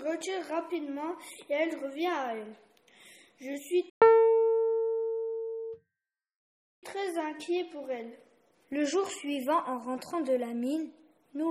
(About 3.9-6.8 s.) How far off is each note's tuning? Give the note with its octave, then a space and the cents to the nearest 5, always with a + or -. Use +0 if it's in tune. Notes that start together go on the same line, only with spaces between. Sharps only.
A4 +45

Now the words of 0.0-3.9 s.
retire rapidement et elle revient à elle. Je suis